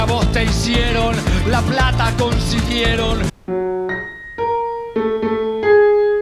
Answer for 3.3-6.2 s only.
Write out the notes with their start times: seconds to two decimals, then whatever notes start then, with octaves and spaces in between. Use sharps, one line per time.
3.48 F#3
3.89 A#6
4.38 A#4
4.96 A3
5.22 A3
5.63 G#4